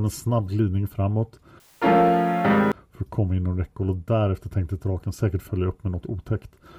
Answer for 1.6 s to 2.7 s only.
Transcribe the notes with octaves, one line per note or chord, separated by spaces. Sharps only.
F3 A3 C#4 F4 A#4
G#2 D#3 G3 C4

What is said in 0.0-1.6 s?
En snabb glidning framåt.